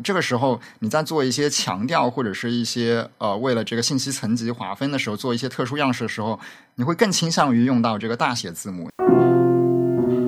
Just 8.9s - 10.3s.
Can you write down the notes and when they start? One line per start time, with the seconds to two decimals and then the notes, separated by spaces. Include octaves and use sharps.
8.99 F#4
9.07 C3 F3 F4
9.97 B2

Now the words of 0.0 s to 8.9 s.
这个时候，你在做一些强调或者是一些呃为了这个信息层级划分的时候，做一些特殊样式的时候，你会更倾向于用到这个大写字母。